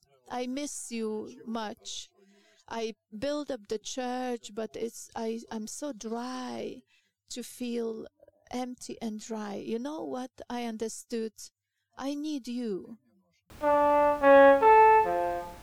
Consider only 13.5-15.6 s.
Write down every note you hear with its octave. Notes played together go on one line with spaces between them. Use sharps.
D4
C#4
A4
F3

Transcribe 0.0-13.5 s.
I miss you much. I build up the church, but it's I I'm so dry to feel empty and dry. You know what I understood? I need you,